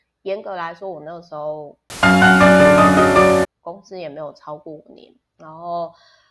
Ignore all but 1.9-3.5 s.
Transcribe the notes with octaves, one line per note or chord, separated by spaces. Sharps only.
F#2 F5 F6
F#2 F#5 F#6
F#2 D5 D6
D3 D5 D6
F#2 D#5 D#6
F#3 D#5 D#6
F#3 D5 D6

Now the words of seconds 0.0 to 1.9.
严格来说，我那个时候